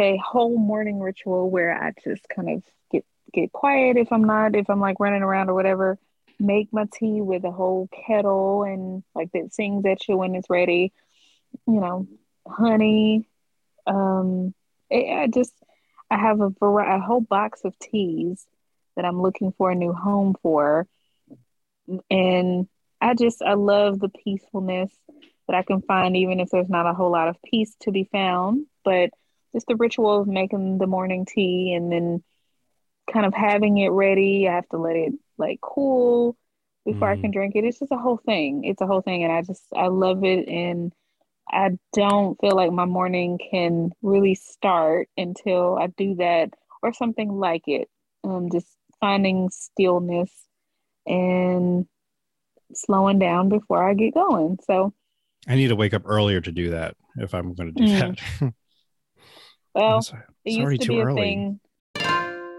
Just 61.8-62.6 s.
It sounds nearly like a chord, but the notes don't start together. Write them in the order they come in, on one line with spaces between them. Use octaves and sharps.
D5 F5 C5 F4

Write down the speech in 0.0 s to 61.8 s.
a whole morning ritual where I just kind of get get quiet if I'm not if I'm like running around or whatever, make my tea with a whole kettle and like that sings at you when it's ready. You know, honey. Um, I just I have a variety, a whole box of teas that I'm looking for a new home for, and I just I love the peacefulness that I can find, even if there's not a whole lot of peace to be found. But just the ritual of making the morning tea and then kind of having it ready. I have to let it like cool before Mm. I can drink it. It's just a whole thing. It's a whole thing, and I just I love it, and I don't feel like my morning can really start until I do that or something like it. Um, just finding stillness and slowing down before I get going. So, I need to wake up earlier to do that if I'm going to do Mm. that. well, It's- it used to too be a early. thing.